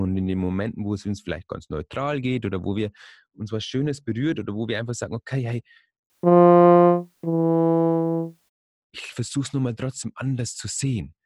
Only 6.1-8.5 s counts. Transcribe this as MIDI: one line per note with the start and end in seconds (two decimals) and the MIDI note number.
6.24 6.97 53
7.25 8.25 52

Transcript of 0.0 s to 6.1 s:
Und in den Momenten, wo es uns vielleicht ganz neutral geht oder wo wir uns was Schönes berührt oder wo wir einfach sagen, okay, hey,